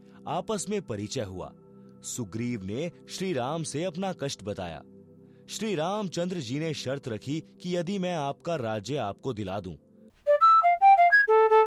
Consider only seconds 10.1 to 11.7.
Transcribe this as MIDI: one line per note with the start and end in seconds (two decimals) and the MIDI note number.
10.27 10.35 74
10.40 10.59 88
10.63 10.74 77
10.80 10.93 79
10.97 11.09 77
11.11 11.21 92
11.27 11.49 69
11.49 11.61 69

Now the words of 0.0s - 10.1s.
आपस में परिचय हुआ। सुग्रीव ने श्री राम से अपना कष्ट बताया। श्री रामचंद्र जी ने शर्त रखी कि यदि मैं आपका राज्य आपको दिला दूँ,